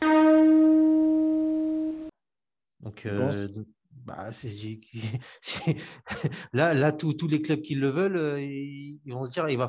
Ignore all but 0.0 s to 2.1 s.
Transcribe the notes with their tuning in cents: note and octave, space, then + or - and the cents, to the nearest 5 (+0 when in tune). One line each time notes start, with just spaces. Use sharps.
D#4 +15